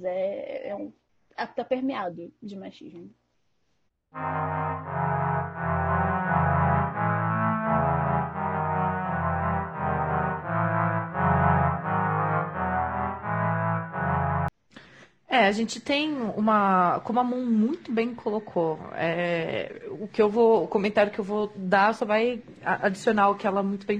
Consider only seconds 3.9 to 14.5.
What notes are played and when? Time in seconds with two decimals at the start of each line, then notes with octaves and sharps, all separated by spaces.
4.14 F#2 D#3 C4
4.48 C4
4.83 F#2 C#3 E3
5.53 F2 C3 E3
5.89 F#3
6.23 F2 C#3 E3
6.58 G3
6.92 A2 E3 G#3
7.28 A3
7.63 E2 C#3 E3
7.97 G3
8.32 F#2 D#3 G3
8.67 F#3
9.03 F2 C3 E3
9.38 G3
9.72 E2 C3 D#3 G3
10.07 F#3
10.42 A2 E3 F3
11.12 F2 C#3 E3 F#3
11.81 G#2 D#3 F#3
12.16 F3
12.51 E2 B2 F#3
12.87 G3
13.21 A2 E3 G#3
13.90 F2 C#3 E3 F#3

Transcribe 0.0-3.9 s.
É, é um, tá permeado de machismo.